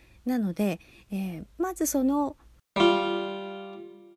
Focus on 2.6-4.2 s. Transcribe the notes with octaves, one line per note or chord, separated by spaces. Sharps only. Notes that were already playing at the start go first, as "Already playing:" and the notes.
G3 F4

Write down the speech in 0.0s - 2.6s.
なので、えー、まずその